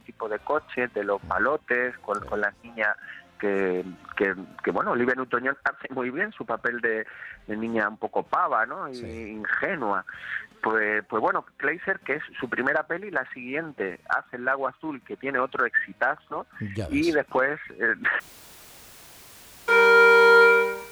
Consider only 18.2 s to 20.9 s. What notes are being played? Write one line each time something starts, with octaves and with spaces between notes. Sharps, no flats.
G3 A#4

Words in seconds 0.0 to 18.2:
tipo de coches, de los palotes, con, con las niñas que, que, bueno, Olivia Newton hace muy bien su papel de, niña un poco pava, ¿no? Y ingenua. Pues, pues bueno, Kleiser, que es su primera peli, la siguiente hace El Lago Azul, que tiene otro exitazo, y después eh,